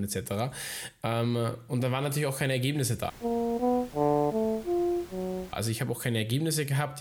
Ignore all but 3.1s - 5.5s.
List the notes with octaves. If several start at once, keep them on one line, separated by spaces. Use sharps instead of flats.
A#3
B3
D3
A3
F4
F#3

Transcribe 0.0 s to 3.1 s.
etc. Ähm, und da waren natürlich auch keine Ergebnisse da.